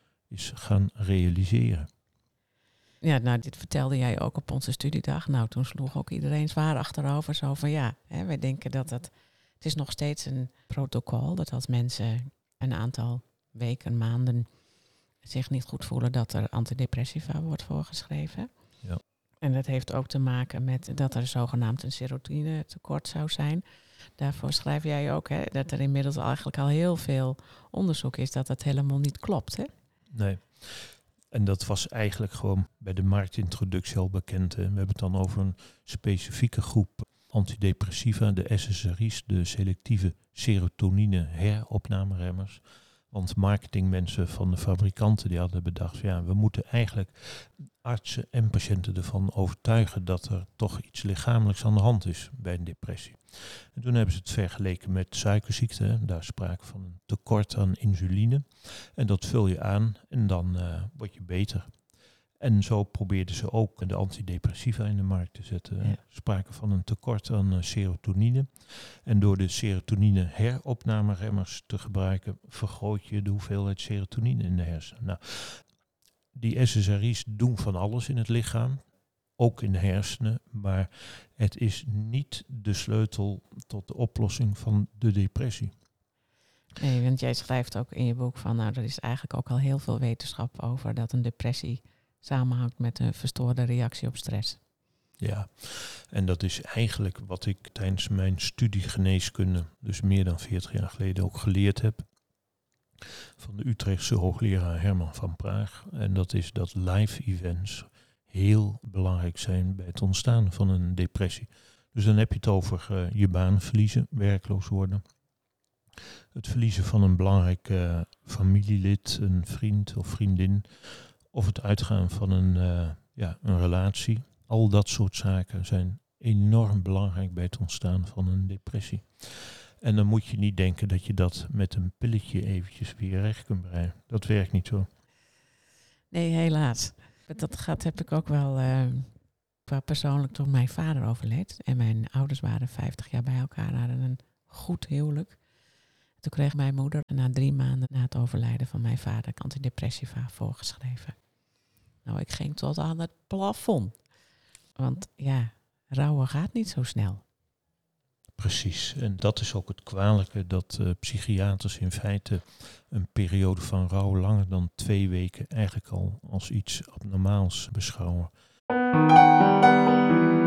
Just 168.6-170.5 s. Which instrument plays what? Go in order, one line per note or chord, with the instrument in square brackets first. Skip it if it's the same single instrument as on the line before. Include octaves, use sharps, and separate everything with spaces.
[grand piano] B3
D#3
G5
D#3 F#5
G3
B3 F#5
B3
E3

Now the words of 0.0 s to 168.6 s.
is gaan realiseren. Ja, nou, dit vertelde jij ook op onze studiedag. Nou, toen sloeg ook iedereen zwaar achterover. Zo van ja, hè, wij denken dat het. Het is nog steeds een protocol dat als mensen een aantal weken, maanden zich niet goed voelen, dat er antidepressiva wordt voorgeschreven. En dat heeft ook te maken met dat er zogenaamd een serotonine tekort zou zijn. Daarvoor schrijf jij ook hè, dat er inmiddels eigenlijk al heel veel onderzoek is dat dat helemaal niet klopt. Hè? Nee. En dat was eigenlijk gewoon bij de marktintroductie al bekend. We hebben het dan over een specifieke groep antidepressiva, de SSRI's, de selectieve serotonine heropnameremmers. Want marketingmensen van de fabrikanten die hadden bedacht, ja, we moeten eigenlijk artsen en patiënten ervan overtuigen dat er toch iets lichamelijks aan de hand is bij een depressie. En toen hebben ze het vergeleken met suikerziekte. Daar sprake van een tekort aan insuline. En dat vul je aan en dan uh, word je beter. En zo probeerden ze ook de antidepressiva in de markt te zetten. Ja. Sprake van een tekort aan eh, serotonine. En door de serotonine heropnameremmers te gebruiken, vergroot je de hoeveelheid serotonine in de hersenen. Nou, die SSRI's doen van alles in het lichaam, ook in de hersenen, maar het is niet de sleutel tot de oplossing van de depressie. Nee, want jij schrijft ook in je boek van, nou, er is eigenlijk ook al heel veel wetenschap over dat een depressie samenhangt met een verstoorde reactie op stress. Ja, en dat is eigenlijk wat ik tijdens mijn studie geneeskunde, dus meer dan 40 jaar geleden, ook geleerd heb. Van de Utrechtse hoogleraar Herman van Praag. En dat is dat live events heel belangrijk zijn bij het ontstaan van een depressie. Dus dan heb je het over uh, je baan verliezen, werkloos worden. Het verliezen van een belangrijk uh, familielid, een vriend of vriendin of het uitgaan van een, uh, ja, een relatie. Al dat soort zaken zijn enorm belangrijk bij het ontstaan van een depressie. En dan moet je niet denken dat je dat met een pilletje eventjes weer recht kunt breien. Dat werkt niet zo. Nee, helaas. Dat gaat, heb ik ook wel uh, qua persoonlijk toen mijn vader overleed. En mijn ouders waren 50 jaar bij elkaar, hadden een goed huwelijk. Toen kreeg mijn moeder na drie maanden na het overlijden van mijn vader antidepressiva voorgeschreven. Nou, ik ging tot aan het plafond. Want ja, rouwen gaat niet zo snel. Precies. En dat is ook het kwalijke dat uh, psychiaters in feite een periode van rouw langer dan twee weken eigenlijk al als iets abnormaals beschouwen.